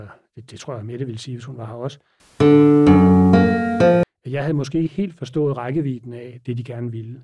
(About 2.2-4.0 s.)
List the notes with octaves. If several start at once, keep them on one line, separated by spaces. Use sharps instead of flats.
D3
F#2
A#3
F3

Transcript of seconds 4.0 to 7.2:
Jeg havde måske ikke helt forstået rækkevidden af det, de gerne ville.